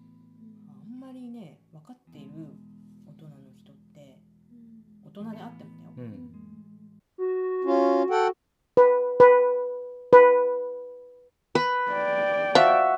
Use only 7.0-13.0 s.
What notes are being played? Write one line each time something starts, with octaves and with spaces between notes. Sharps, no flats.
F#4
C#4 F4
A4 F#5 G5
B4
B4
B4
B4
D5 G5
F3 F#4 E5